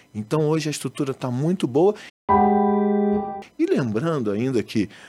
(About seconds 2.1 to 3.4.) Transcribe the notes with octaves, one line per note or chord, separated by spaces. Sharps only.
G#3 G4 F#5 G5 B5